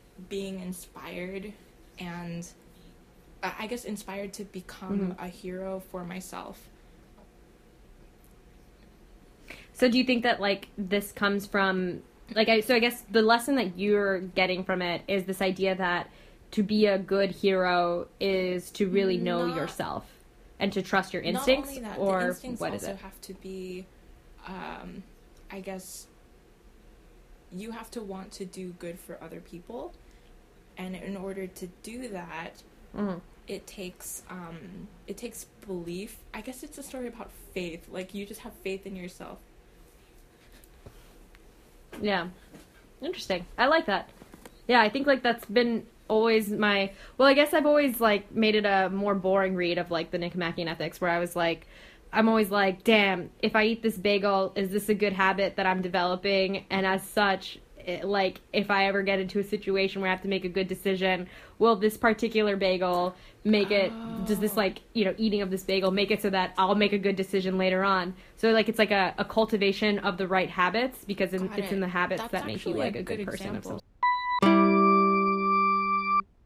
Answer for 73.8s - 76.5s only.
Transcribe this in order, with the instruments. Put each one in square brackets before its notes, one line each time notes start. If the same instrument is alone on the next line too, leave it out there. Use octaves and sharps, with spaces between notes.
[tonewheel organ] B5
[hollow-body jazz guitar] G3 E4 [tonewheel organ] D6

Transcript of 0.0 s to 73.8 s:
being inspired and I guess inspired to become Mhm. a hero for myself. So do you think that like this comes from like I so I guess the lesson that you're getting from it is this idea that to be a good hero is to really know Not- yourself and to trust your instincts that, or instincts what is it? have to be, um, I guess, you have to want to do good for other people, and in order to do that, Mhm. it takes um, it takes belief. I guess it's a story about faith. Like you just have faith in yourself. Yeah. Interesting. I like that. Yeah, I think like that's been always my well, I guess I've always like made it a more boring read of like the Nicomachean ethics where I was like I'm always like, damn, if I eat this bagel, is this a good habit that I'm developing? And as such, it, like if I ever get into a situation where I have to make a good decision, will this particular bagel make it does this Oh. like, you know, eating of this bagel make it so that I'll make a good decision later on? So like it's like a, a cultivation of the right habits because in, Got it's in the habits That's that make you like a a good, good person of some